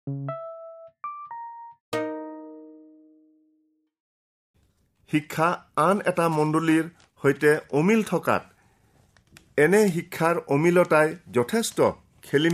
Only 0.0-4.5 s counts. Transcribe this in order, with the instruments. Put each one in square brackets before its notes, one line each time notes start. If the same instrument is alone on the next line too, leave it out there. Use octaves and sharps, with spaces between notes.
[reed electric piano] C#3
E5
D6
A#5
[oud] D#4 A#4